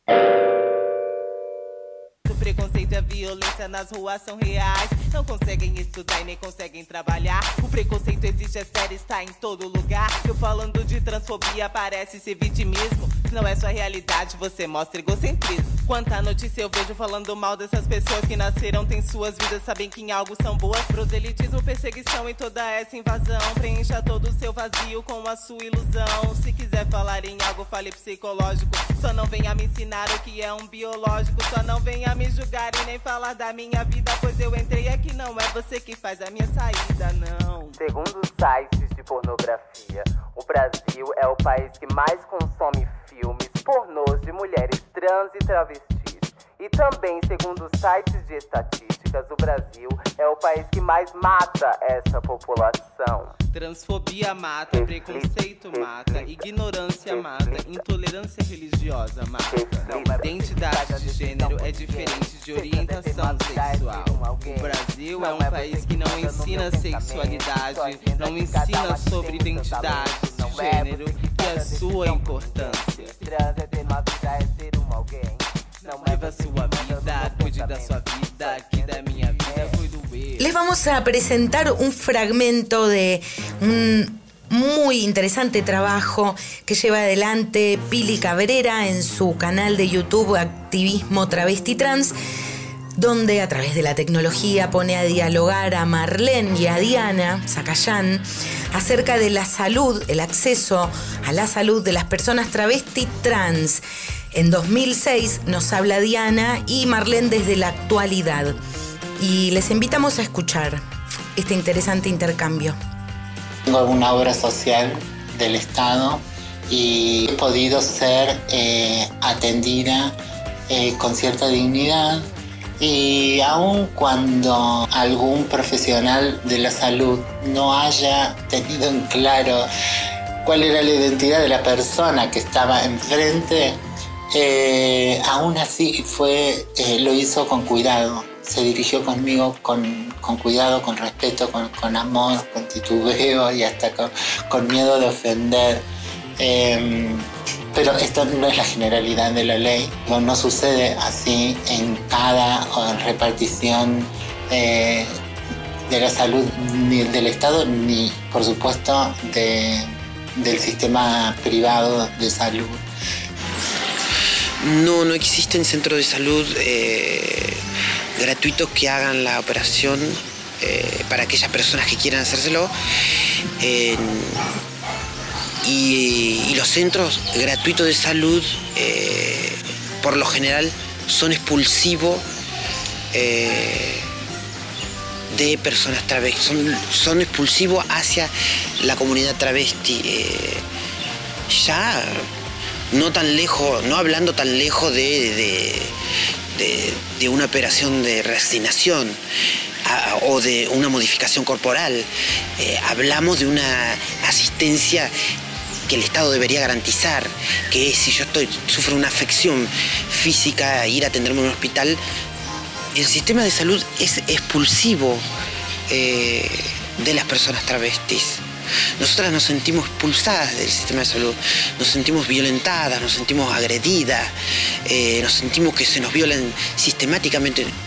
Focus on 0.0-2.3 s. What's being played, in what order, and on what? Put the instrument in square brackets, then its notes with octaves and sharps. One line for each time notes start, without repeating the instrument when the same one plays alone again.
[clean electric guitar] G4 A#4 B4 D5 F5